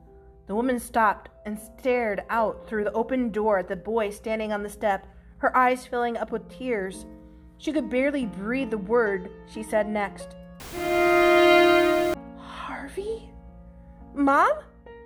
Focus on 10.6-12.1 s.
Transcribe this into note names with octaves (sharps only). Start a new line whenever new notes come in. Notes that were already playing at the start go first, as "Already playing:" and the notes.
D#4 F4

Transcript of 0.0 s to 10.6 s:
The woman stopped and stared out through the open door at the boy standing on the step, her eyes filling up with tears. She could barely breathe the word she said next.